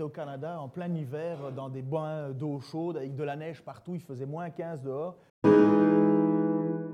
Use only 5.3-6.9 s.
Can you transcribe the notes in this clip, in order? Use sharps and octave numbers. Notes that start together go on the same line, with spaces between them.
E3 G#3 D#4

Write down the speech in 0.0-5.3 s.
au Canada en plein hiver dans des bains d'eau chaude avec de la neige partout, il faisait moins 15 dehors,